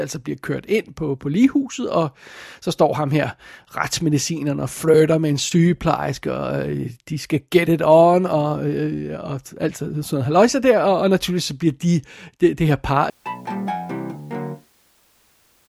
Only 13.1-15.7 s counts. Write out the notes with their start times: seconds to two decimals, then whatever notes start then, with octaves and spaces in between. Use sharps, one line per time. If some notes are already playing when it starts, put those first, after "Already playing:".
13.26 B1 A5 B5
13.47 A#2 G5 A5
13.50 G3
13.67 F2 F#5 G#5
13.89 C3 E3 G3
14.10 D2
14.31 D3 F#3 A#3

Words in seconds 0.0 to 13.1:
altså bliver kørt ind på, på ligehuset, og så står ham her, retsmedicineren, og flirter med en sygeplejerske, og øh, de skal get it on, og, øh, og alt sådan noget haløjse der, og, og naturligvis så bliver de, det, det her par,